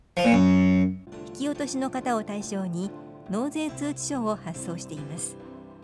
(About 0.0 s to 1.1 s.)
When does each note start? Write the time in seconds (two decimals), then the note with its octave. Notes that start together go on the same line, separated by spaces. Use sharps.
0.17 F3
0.24 A#2
0.32 F#2